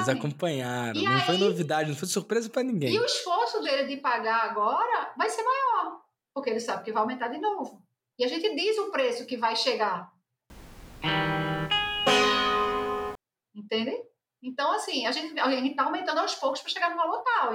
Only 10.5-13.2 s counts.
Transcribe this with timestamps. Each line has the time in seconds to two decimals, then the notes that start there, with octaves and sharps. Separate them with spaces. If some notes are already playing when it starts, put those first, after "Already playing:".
11.04 D#3 E3 G3
11.71 G#4
12.06 G#3 B3 C4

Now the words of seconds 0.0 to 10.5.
Eles acompanharam. E não aí, foi novidade, não foi surpresa para ninguém. E o esforço dele de pagar agora vai ser maior, porque ele sabe que vai aumentar de novo. E a gente diz o preço que vai chegar